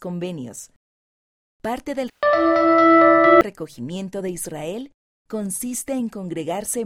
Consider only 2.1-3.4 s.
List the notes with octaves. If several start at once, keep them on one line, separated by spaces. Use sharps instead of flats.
D5
E4 E5
E5
E5
D5
F4 E5